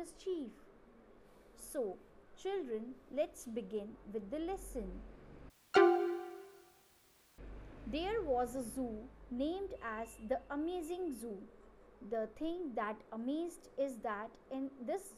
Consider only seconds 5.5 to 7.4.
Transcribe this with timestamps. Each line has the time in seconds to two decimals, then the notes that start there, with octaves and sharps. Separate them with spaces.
5.74 F4 G4 F#5 F6